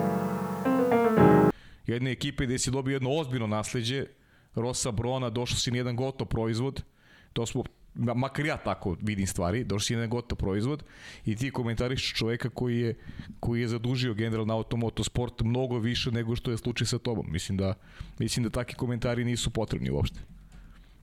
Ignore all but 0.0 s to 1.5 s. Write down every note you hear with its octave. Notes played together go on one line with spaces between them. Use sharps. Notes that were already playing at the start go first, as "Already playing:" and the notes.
Already playing: F#2 C#3 E3 G3 A3
C4
B3
A#3
A3
E2 C3 D#3 F#3 G#3